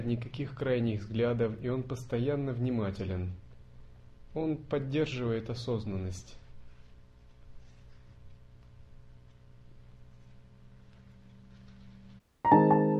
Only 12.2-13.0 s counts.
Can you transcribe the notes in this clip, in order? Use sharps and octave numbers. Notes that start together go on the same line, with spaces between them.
A#5
D#3 G#3 C4 D#4 A5
A5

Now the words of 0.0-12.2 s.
никаких крайних взглядов, и он постоянно внимателен. Он поддерживает осознанность.